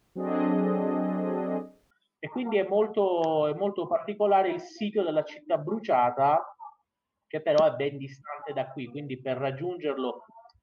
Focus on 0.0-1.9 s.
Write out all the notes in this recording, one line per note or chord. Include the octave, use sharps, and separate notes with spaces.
F#3 C4 D4 G#4 A4 D#5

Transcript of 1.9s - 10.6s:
E quindi è molto, è molto particolare il sito della città bruciata, che però è ben distante da qui, quindi per raggiungerlo